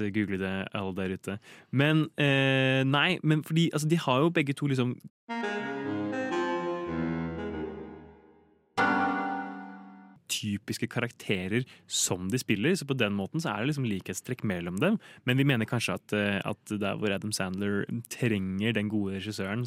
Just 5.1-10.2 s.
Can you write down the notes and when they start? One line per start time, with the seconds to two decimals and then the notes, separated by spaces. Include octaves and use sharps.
5.29 A#3
5.43 G#3
5.62 C#3
5.84 G#2
6.12 C4
6.31 F3
6.61 F3
6.86 E2
7.37 G#3
7.51 D#2
8.77 G3 A#3 B3 C#4 D4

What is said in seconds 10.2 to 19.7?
typiske karakterer som de spiller, så på den måten så er det liksom likhetstrekk mellom dem. Men vi mener kanskje at, eh, at der hvor Adam Sandler trenger den gode regissøren,